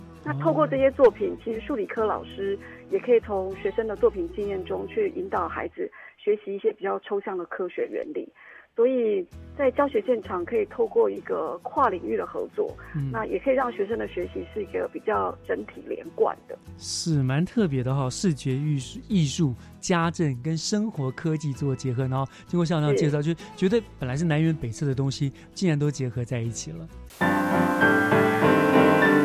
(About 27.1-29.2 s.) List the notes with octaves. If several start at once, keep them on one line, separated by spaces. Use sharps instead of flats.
G2 F3 C4 A6
G2 F3 C4
A2 G3 D4 G6
A2 G3 D4
G2 D#3 A3 C4
G2 D#3 A3 C4
D3 G3 A6